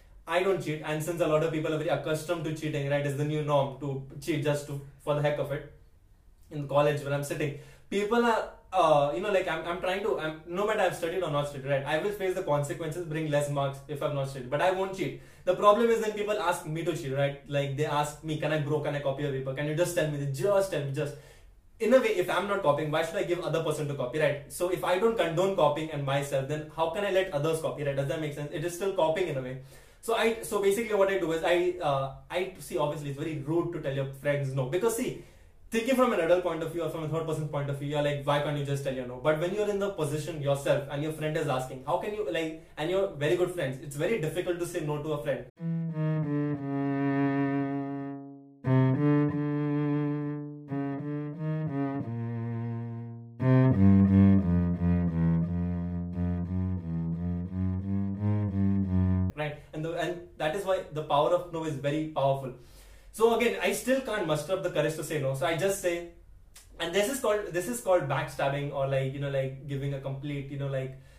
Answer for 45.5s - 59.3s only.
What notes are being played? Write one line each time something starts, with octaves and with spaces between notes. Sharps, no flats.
E3
D#3
D3
C#3
C3
D3
D3
C#3
D3
D#3
C#3
A#2
C3
G2
G2
F2
F2
E2
F2
F2
F#2
E2
F2
F#2
G2
G#2
G2
F#2